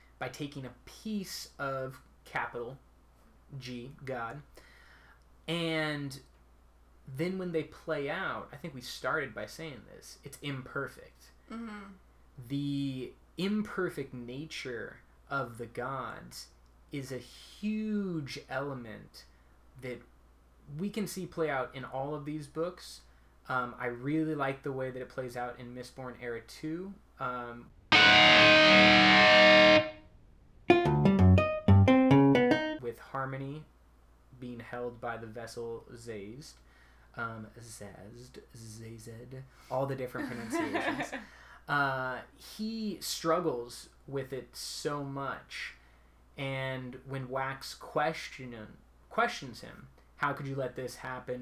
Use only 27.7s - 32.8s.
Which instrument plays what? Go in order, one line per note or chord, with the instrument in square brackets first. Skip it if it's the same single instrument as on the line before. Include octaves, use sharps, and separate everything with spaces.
[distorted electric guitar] D#4 F#5
[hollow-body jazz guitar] F4
D2
G3
F#2
D#5
G2
C4
C#3
B3
D#4